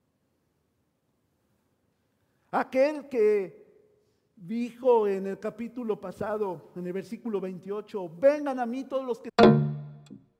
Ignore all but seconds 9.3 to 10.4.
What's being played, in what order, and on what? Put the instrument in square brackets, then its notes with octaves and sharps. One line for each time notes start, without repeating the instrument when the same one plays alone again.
[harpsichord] D2 A#3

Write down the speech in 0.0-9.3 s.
Aquel que dijo en el capítulo pasado, en el versículo 28, vengan a mí todos los que